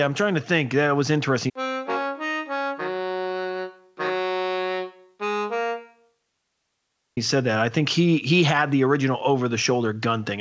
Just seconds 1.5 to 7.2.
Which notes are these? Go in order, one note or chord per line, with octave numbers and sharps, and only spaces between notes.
C4
F#3 A#3 C#4
D#4
C#4
D#3 F#3
D#3 F#3
G#3
A#3